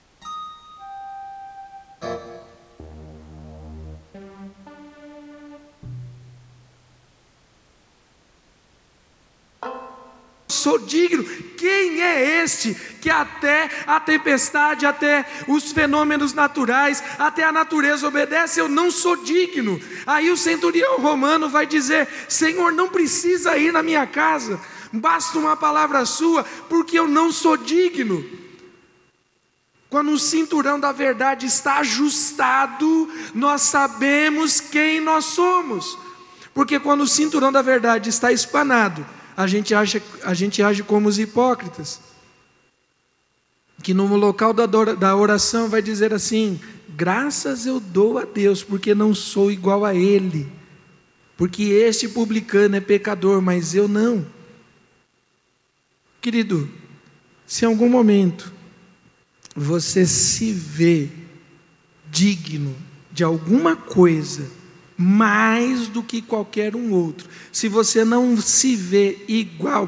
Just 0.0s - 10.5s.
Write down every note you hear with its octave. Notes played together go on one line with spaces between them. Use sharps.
A#5 D#6
G5
F2 A#2 E3
D#2
G3
D4
B2 D#4
A3 B3 C4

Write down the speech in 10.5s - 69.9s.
sou digno. Quem é este que até a tempestade, até os fenômenos naturais, até a natureza obedece? Eu não sou digno. Aí o centurião romano vai dizer: Senhor, não precisa ir na minha casa basta uma palavra sua, porque eu não sou digno. Quando o cinturão da verdade está ajustado, nós sabemos quem nós somos. Porque quando o cinturão da verdade está espanado, a gente, acha, a gente age como os hipócritas. Que no local da oração vai dizer assim: graças eu dou a Deus, porque não sou igual a Ele. Porque este publicano é pecador, mas eu não. Querido, se em algum momento você se vê digno de alguma coisa mais do que qualquer um outro, se você não se vê igual,